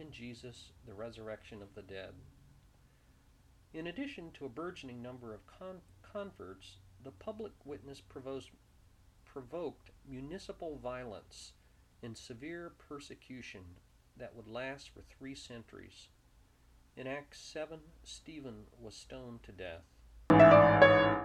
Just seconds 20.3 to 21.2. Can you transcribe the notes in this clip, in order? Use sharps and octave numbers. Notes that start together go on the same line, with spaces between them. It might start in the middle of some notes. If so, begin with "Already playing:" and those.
Already playing: A1 G#2 E3
E5
D5
C#5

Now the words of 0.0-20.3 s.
in Jesus the resurrection of the dead. In addition to a burgeoning number of con- converts, the public witness provoked, provoked municipal violence and severe persecution that would last for three centuries. In Acts 7, Stephen was stoned to death.